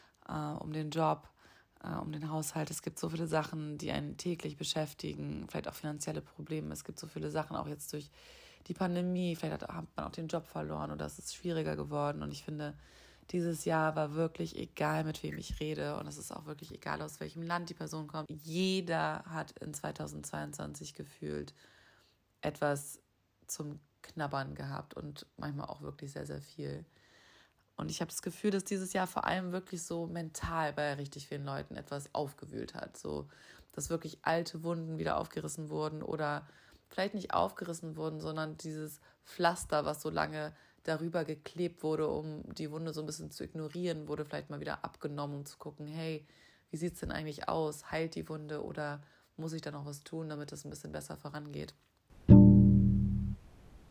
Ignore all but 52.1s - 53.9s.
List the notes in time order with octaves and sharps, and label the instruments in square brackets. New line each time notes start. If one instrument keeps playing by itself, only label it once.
[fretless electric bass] E1 A#2 G3 D4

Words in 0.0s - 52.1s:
äh, um den Job äh, um den Haushalt. Es gibt so viele Sachen, die einen täglich beschäftigen, vielleicht auch finanzielle Probleme. Es gibt so viele Sachen, auch jetzt durch die Pandemie. Vielleicht hat, hat man auch den Job verloren oder es ist schwieriger geworden. Und ich finde, dieses Jahr war wirklich egal, mit wem ich rede. Und es ist auch wirklich egal, aus welchem Land die Person kommt. Jeder hat in 2022 gefühlt etwas zum Knabbern gehabt und manchmal auch wirklich sehr, sehr viel. Und ich habe das Gefühl, dass dieses Jahr vor allem wirklich so mental bei richtig vielen Leuten etwas aufgewühlt hat. So, dass wirklich alte Wunden wieder aufgerissen wurden oder vielleicht nicht aufgerissen wurden, sondern dieses Pflaster, was so lange darüber geklebt wurde, um die Wunde so ein bisschen zu ignorieren, wurde vielleicht mal wieder abgenommen, um zu gucken, hey, wie sieht es denn eigentlich aus? Heilt die Wunde oder muss ich da noch was tun, damit es ein bisschen besser vorangeht?